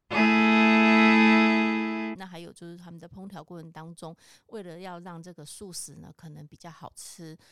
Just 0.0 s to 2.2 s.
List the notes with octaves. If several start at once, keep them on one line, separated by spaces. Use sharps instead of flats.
A3 E4 G#4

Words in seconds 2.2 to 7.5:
那还有就是他们在烹调过程当中，为了要让这个素食呢可能比较好吃，